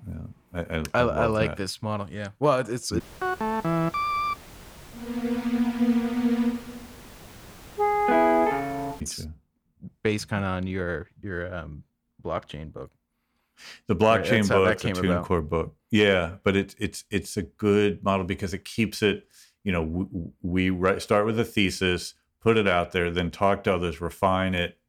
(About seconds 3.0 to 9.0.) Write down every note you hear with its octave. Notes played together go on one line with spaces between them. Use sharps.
F#4
A3
E3
D6
A#3 B3
G#4
B3 E4
C#3 A4